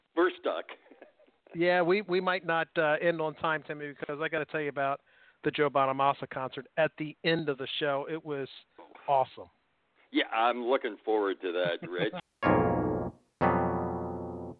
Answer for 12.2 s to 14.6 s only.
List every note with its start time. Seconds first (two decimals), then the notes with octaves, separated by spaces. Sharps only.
12.43 B1 F2 G#2 A#3 F4 C#5
13.41 F2 B2 F#3 G3 B3